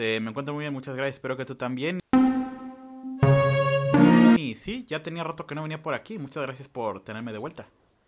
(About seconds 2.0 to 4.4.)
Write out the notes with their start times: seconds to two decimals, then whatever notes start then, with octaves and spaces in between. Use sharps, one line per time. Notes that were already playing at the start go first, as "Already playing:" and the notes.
2.13 C4
3.23 C#3 C#5
3.94 F3 A#3 D4 D#4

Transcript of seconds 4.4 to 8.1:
Y sí, ya tenía rato que no venía por aquí. Muchas gracias por tenerme de vuelta.